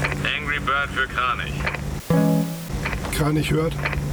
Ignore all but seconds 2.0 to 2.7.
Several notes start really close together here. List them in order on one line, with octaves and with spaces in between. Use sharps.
E3 C#4 G#3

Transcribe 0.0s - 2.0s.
Angry Bird für Kranich.